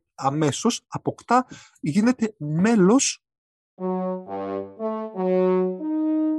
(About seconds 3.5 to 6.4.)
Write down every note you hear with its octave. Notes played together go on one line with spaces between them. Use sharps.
F#3
G2
A3
F#3
D#4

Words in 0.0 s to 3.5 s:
αμέσως αποκτά, γίνεται μέλος